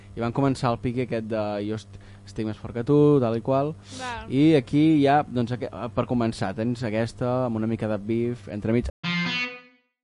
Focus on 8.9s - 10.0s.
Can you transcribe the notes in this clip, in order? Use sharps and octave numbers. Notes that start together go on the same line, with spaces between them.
F3
B3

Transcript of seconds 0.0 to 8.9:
I van començar el pique aquest de jo est estic més fort que tu, tal i qual. Val. I aquí ja, doncs, aqu- per començar, tens aquesta amb una mica de bif entremig.